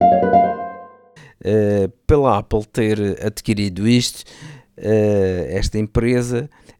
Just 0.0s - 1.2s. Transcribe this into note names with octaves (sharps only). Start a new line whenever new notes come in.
F5
C#5
B4
F5
C5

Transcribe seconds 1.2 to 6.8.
uh, pela Apple ter adquirido isto, uh, esta empresa.